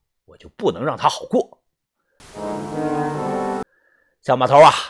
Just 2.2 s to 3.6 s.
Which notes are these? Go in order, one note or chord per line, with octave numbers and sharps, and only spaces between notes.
A#1 G#2 D3 E3 G#3 D#4
D3 D#3 B3
B2 G3 C4 F#4 A4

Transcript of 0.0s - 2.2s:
我就不能让他好过。”